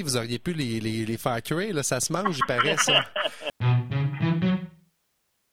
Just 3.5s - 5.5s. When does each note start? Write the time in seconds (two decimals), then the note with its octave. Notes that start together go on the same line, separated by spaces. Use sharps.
3.61 B2
3.91 C#3
4.21 E3
4.42 F#3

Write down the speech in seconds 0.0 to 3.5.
vous auriez pu les, les, les faire cuire. Là, ça se mange, il paraît, ça.